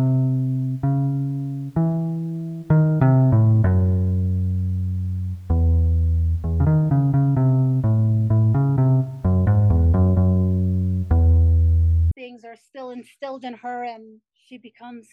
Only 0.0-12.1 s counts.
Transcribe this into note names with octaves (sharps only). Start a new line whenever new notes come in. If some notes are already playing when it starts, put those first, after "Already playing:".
Already playing: C3
C#3
E3
D#3
C3
A2
F#2
E2
E2
C#3
D#3
C#3
C#3
C3
A2
A2
C#3
C3
F#2
G#2
E2
F#2
F#2
E2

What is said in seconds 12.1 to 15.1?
things are still instilled in her and she becomes